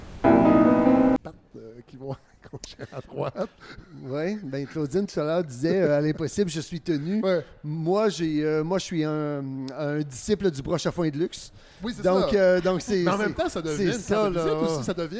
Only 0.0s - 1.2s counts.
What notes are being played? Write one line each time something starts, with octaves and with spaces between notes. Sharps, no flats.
C2 A#2 F#3 E4
D#4
B3
C4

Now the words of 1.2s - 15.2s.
pattes euh, qui vont à gauche et à droite. Oui, ben Claudine tout à l'heure disait euh, à l'impossible, je suis tenu. Ouais. Moi, j'ai, euh, moi, je suis un, un disciple du broche à foin de luxe. Oui, c'est Donc, ça. euh, donc c'est. mais en c'est- même temps, ça devient ça, carte de visite là. aussi, ça devient